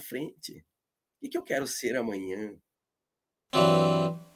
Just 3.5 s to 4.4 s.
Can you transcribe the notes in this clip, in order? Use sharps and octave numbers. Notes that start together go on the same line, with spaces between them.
G2 E3 F#3 C4